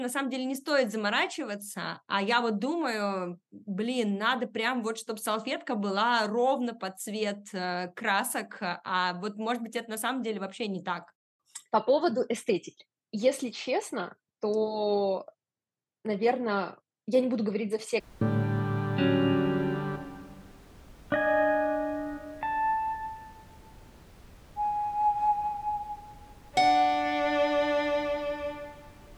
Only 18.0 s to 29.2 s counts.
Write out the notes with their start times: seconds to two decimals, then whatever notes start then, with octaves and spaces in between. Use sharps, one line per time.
18.21 A2 D3 G3
18.98 F#3 C#4
21.12 D4 D#5 G#5
22.43 A5
24.57 G#5
26.57 D4 F#5